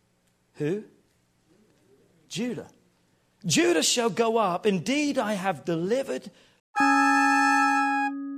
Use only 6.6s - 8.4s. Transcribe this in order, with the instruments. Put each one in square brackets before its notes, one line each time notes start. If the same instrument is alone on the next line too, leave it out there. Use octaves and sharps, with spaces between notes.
[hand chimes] C#4 D#6 G#6 [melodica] G#5 [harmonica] A5 E6